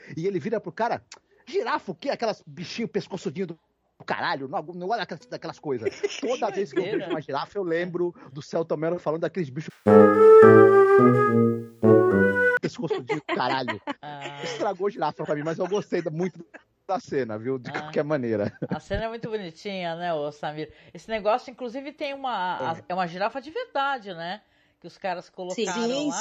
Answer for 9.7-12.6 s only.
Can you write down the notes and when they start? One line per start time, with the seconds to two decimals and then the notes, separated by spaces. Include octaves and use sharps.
9.86 G#2 A4
10.01 G#4
10.15 A4
10.42 A2 G4
10.98 B2 G#4
11.13 G#4
11.28 A#2
11.83 A2 F#4
12.11 G2 B4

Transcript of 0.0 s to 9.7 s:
E ele vira pro cara, girafa o quê? Aquelas bichinho pescoçudinho do caralho, não, não olha daquelas, daquelas coisas. Toda vez que eu vejo uma girafa, eu lembro do Celto Mello falando daqueles bichos